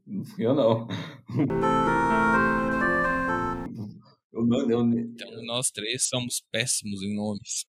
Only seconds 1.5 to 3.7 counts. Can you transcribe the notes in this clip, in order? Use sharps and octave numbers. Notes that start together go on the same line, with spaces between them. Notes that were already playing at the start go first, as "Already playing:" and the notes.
Already playing: C3 E3 A3
C4 A4
E3 A#4
A3
C3 C5
C4
C5
F3 D5
C4 C5
A#2 A4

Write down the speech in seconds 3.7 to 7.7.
Eu, eu, então, nós três somos péssimos em nomes.